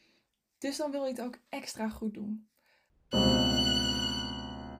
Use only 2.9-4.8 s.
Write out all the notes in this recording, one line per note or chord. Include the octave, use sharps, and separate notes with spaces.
C#2 B2 G3 C4 F#6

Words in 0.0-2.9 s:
Dus dan wil je het ook extra goed doen.